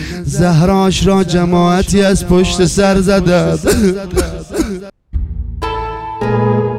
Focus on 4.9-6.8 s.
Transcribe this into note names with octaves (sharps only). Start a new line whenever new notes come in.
A1 D#2
E4 A4 A5
F1 A#2 G#3 G#4 A#4 B4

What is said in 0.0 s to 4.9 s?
زهراش را جماعتی از پشت سر زدد